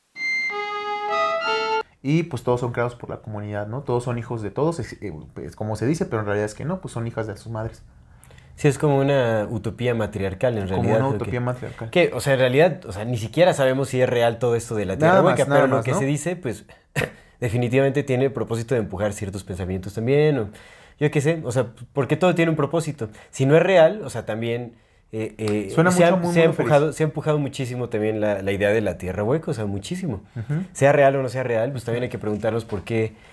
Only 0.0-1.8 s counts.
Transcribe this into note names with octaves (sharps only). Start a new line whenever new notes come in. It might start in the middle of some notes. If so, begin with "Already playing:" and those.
C7
G#4
E5 D#6
A4 F6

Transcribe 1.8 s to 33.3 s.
y pues todos son creados por la comunidad, ¿no? Todos son hijos de todos, es, eh, es como se dice, pero en realidad es que no, pues son hijas de sus madres. Sí, es como una utopía matriarcal en realidad. como una utopía que, matriarcal. que, o sea, en realidad, o sea, ni siquiera sabemos si es real todo esto de la Tierra hueca, pero lo más, que ¿no? se dice, pues, definitivamente tiene el propósito de empujar ciertos pensamientos también, o yo qué sé, o sea, porque todo tiene un propósito. Si no es real, o sea, también... eh, eh, Suena se, mucho ha, se, ha empujado, se ha empujado muchísimo también la, la idea de la Tierra hueca, o sea, muchísimo. Sea real o no sea real, pues también hay que preguntarnos por qué